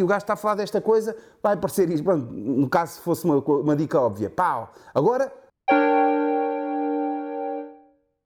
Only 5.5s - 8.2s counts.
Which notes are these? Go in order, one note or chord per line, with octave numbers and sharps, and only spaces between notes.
D4 A#4 C#5 G5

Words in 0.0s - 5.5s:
O gajo está a falar desta coisa, vai aparecer isto. Pronto, no caso, se fosse uma, uma dica óbvia. Pau! Agora,